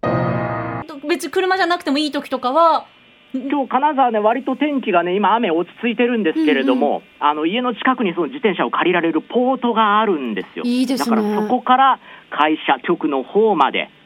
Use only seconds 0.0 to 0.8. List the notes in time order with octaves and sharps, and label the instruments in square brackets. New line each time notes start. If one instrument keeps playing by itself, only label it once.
[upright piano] C2 A#2 F3 C4 D#5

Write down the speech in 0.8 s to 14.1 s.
別に車じゃなくてもいい時とかは今日金沢ね、割と天気がね、今、雨落ち着いてるんですけれども、あの家の近くにその自転車を借りられるポートがあるんですよ。いいですね。だからそこから会社、局の方まで